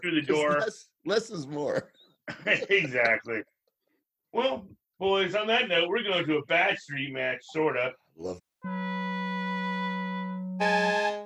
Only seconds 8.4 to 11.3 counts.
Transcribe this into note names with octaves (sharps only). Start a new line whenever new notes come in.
F#3 B4
G#3 G#5 A5